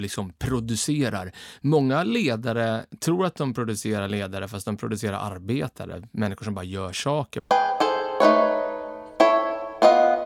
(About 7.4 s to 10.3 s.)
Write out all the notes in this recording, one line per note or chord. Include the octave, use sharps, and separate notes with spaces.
G#4 B4 G5
G#4 A4 C5
A3 D#4 B4 C#5
E4 A4 C#5
B3 F4 D#5 F5